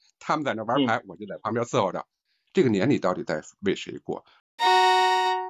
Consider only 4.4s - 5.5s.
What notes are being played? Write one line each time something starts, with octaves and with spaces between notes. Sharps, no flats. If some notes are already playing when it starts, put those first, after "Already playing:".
F#4 A#5